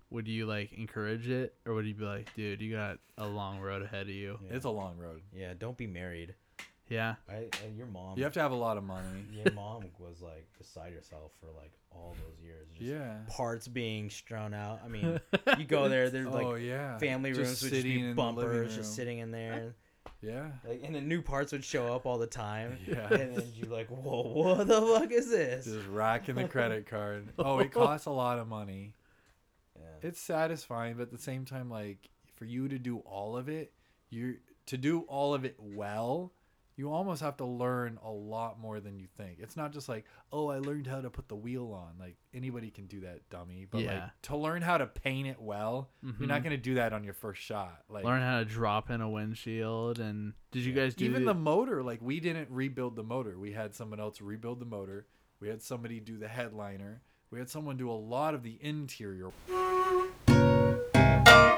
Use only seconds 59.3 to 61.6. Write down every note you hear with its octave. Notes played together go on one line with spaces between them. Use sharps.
F#4
G1 A#2 C#3 A#4 B4 C#5
C2 G#2 C3 D#3 E3 C#4 G#5
A3 A#3 D#4 F4 D6